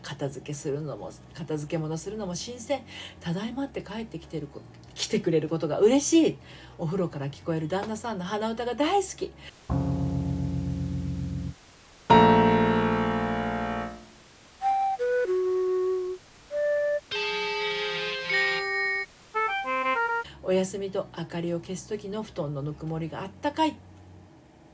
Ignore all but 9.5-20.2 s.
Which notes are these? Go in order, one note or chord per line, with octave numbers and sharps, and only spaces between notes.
C2 F2 C#3
A#1 A3 A#5
G5
B4
F#4
D5
G#4 C5 A5
G4 A#6 C#7
A4
G5
C4
C4
A#4
A#4